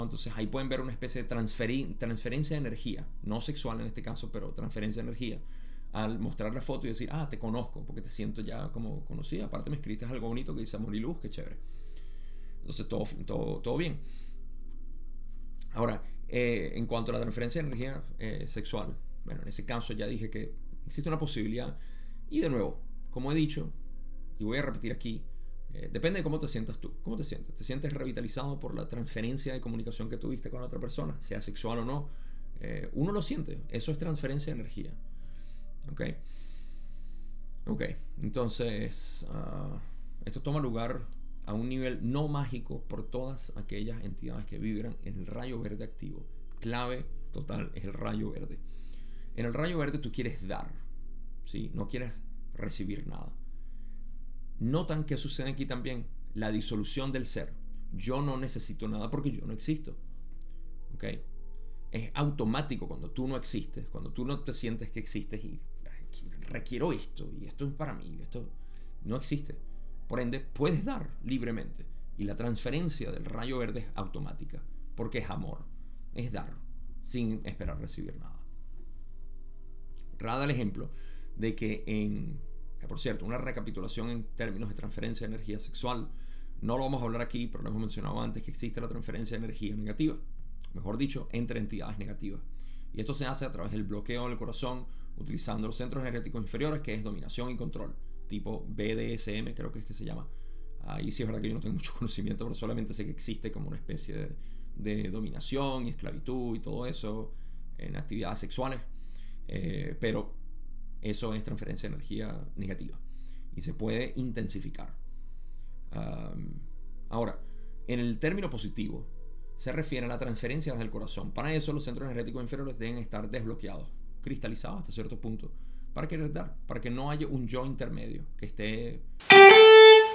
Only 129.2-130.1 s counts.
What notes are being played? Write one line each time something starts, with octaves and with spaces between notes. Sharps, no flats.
G4
A4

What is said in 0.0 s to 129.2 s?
Entonces ahí pueden ver una especie de transferencia de energía, no sexual en este caso, pero transferencia de energía, al mostrar la foto y decir, ah, te conozco, porque te siento ya como conocida. Aparte me escribiste algo bonito que dice amor y luz, qué chévere. Entonces todo, todo, todo bien. Ahora, eh, en cuanto a la transferencia de energía eh, sexual, bueno, en ese caso ya dije que existe una posibilidad. Y de nuevo, como he dicho, y voy a repetir aquí, eh, depende de cómo te sientas tú. ¿Cómo te sientes? ¿Te sientes revitalizado por la transferencia de comunicación que tuviste con otra persona, sea sexual o no? uno lo siente. Eso es transferencia de energía. ¿Ok? Ok, entonces ah, esto toma lugar a un nivel no mágico por todas aquellas entidades que vibran en el rayo verde activo. Clave total es el rayo verde. En el rayo verde tú quieres dar, ¿sí? no quieres recibir nada. Notan que sucede aquí también la disolución del ser. Yo no necesito nada porque yo no existo. ¿Ok? Es automático cuando tú no existes, cuando tú no te sientes que existes y requiero esto y esto es para mí, esto no existe. Por ende, puedes dar libremente y la transferencia del rayo verde es automática, porque es amor, es dar, sin esperar recibir nada. Rada el ejemplo de que en, por cierto, una recapitulación en términos de transferencia de energía sexual, no lo vamos a hablar aquí, pero lo hemos mencionado antes, que existe la transferencia de energía negativa, mejor dicho, entre entidades negativas. Y esto se hace a través del bloqueo del corazón utilizando los centros energéticos inferiores, que es dominación y control, tipo BDSM creo que es que se llama. Ahí sí es verdad que yo no tengo mucho conocimiento, pero solamente sé que existe como una especie de, dominación y esclavitud y todo eso en actividades sexuales. Eh, pero eso es transferencia de energía negativa y se puede intensificar. ahora, en el término positivo, se refiere a la transferencia desde el corazón. Para eso los centros energéticos inferiores deben estar desbloqueados, cristalizados hasta cierto punto, para querer dar, para que no haya un yo intermedio que esté